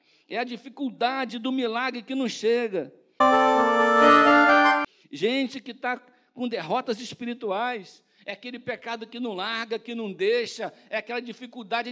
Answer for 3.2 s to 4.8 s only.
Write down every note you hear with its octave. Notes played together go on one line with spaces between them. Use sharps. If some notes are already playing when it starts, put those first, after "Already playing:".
Already playing: C4 D5
A4
A#3
A4
D4 D#5
D4 F5
D4 G5
C6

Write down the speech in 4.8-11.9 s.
Gente que está com derrotas espirituais é aquele pecado que não larga, que não deixa, é aquela dificuldade